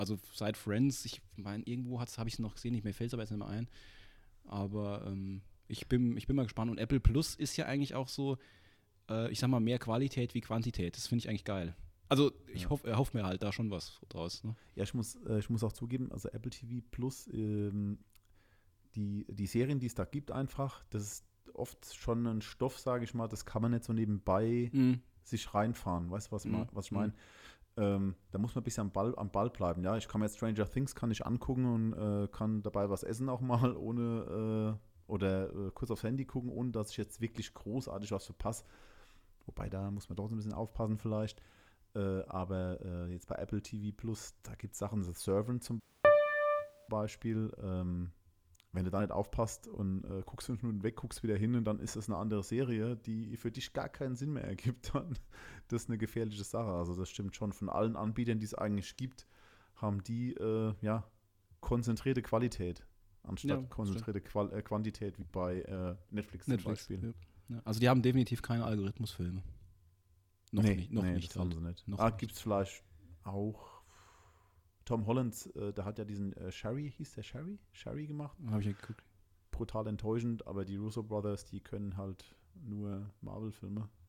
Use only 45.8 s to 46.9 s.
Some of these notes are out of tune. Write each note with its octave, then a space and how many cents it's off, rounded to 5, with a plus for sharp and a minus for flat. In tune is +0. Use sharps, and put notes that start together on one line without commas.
D5 +5